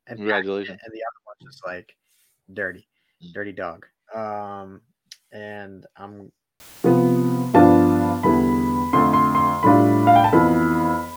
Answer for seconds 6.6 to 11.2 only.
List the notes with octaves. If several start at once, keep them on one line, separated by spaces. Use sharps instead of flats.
C3 F3 B3
G2 F3 B3 D4 F4 A5
E2 D3 G3 B3 E4 B5
F2 D3 A3 C6
C6
C6
A2 G3 D4 F4 B5
F5
G5
A5
F2 E3 B3 B5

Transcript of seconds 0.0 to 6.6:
and Congratulations. and the other one's just like dirty, dirty dog. Um, and I'm